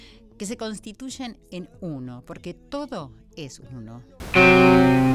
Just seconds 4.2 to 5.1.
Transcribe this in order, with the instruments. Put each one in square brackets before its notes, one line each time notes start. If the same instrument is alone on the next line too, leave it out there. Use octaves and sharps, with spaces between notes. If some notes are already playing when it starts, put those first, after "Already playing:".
[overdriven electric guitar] C3 [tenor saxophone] F#3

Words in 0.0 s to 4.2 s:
que se constituyen en uno, porque todo es uno